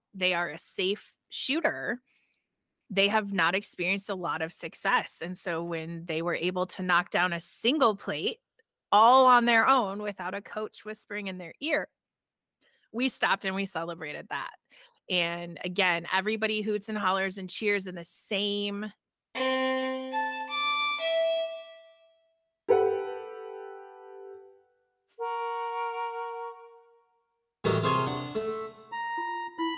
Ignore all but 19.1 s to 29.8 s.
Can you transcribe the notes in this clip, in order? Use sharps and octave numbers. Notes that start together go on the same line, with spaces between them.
C4
A5
D6
E5
G4 A4 B4 F#5
A#4 F#5 C#6
A2 D#3 E3 F#3 G3
C3 F4 G#4 C5 C#5 G#5
D4 F#5
A3
A#5
F4
E4 B5